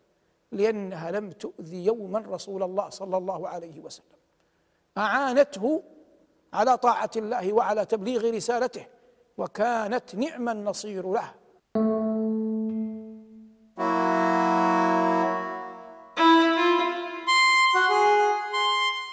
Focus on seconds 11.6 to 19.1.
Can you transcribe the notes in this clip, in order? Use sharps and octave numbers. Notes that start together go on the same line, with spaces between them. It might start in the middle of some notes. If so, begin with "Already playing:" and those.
A3
F#3 A#3 E4 F#4
E4
F4
C6
F#4
G#4
C6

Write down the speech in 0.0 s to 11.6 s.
لأنها لم تؤذي يوما رسول الله صلى الله عليه وسلم. أعانته على طاعة الله وعلى تبليغ رسالته وكانت نعم النصير له